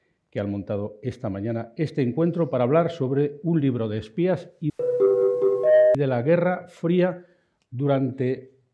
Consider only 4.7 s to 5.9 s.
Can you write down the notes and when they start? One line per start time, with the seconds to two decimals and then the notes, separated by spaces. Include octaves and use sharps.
4.79 B4
5.00 G4
5.21 G4
5.42 G4
5.63 D#5